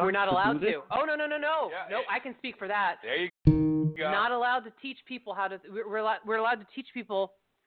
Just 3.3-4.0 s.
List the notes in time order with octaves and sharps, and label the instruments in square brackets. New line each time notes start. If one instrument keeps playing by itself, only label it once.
[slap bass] D#3